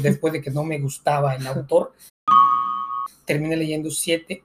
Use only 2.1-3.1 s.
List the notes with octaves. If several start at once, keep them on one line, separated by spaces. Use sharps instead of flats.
C#6 D#6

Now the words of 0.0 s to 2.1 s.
después de que no me gustaba el autor,